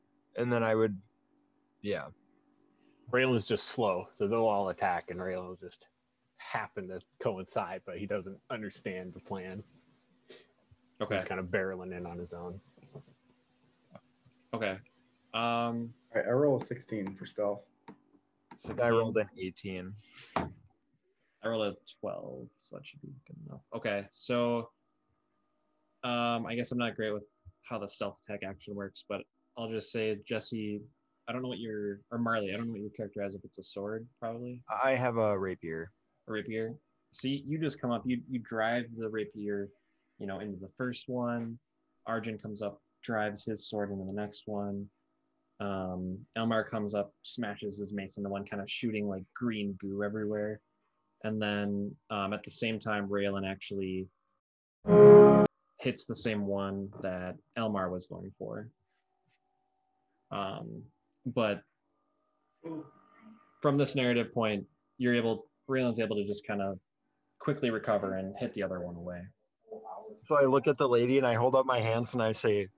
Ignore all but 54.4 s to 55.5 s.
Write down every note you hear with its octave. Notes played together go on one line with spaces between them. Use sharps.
C#3 F3 G#3